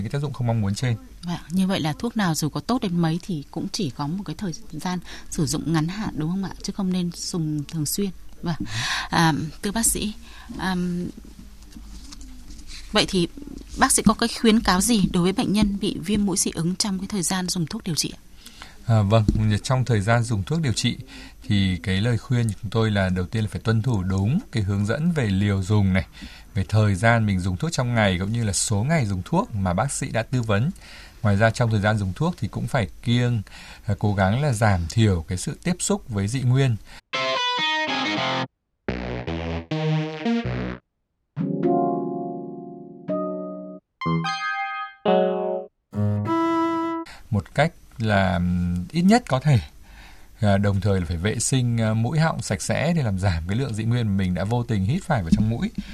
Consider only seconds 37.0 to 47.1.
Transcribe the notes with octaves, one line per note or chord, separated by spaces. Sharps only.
C5 E5
B4
D#4
C3 G#4
G#2 D#4
C3 F3
B1
E2
D#3
A#3
B1
D3 E3 F3 G3 B3 C#4
G3 A#3 C#4 D#4 F4 F#4
F#3 D4 D#5
E2 C6
G5 D#6 G6 G#6 C7
F#3 G#3
G#2
E4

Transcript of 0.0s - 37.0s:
cái tác dụng không mong muốn trên. Vâng, như vậy là thuốc nào dù có tốt đến mấy thì cũng chỉ có một cái thời gian sử dụng ngắn hạn đúng không ạ? Chứ không nên dùng thường xuyên. Vâng, à, thưa bác sĩ, à, vậy thì bác sĩ có cái khuyến cáo gì đối với bệnh nhân bị viêm mũi dị ứng trong cái thời gian dùng thuốc điều trị ạ? À, vâng, trong thời gian dùng thuốc điều trị thì cái lời khuyên của chúng tôi là đầu tiên là phải tuân thủ đúng cái hướng dẫn về liều dùng này, về thời gian mình dùng thuốc trong ngày cũng như là số ngày dùng thuốc mà bác sĩ đã tư vấn. Ngoài ra trong thời gian dùng thuốc thì cũng phải kiêng à, cố gắng là giảm thiểu cái sự tiếp xúc với dị nguyên